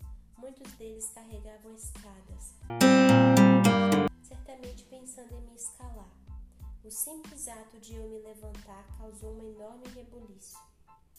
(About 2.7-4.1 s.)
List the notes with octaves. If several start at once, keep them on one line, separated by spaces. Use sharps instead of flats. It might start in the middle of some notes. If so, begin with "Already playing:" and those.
Already playing: A#2
G3 C4
A#2
G3
G2 A#3
D3